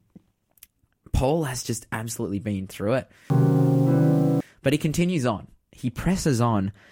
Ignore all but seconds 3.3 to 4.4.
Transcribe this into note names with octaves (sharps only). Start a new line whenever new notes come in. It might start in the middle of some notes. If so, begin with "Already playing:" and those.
Already playing: C3 D#3 F#3 A#3 C#4
G3 B3 E4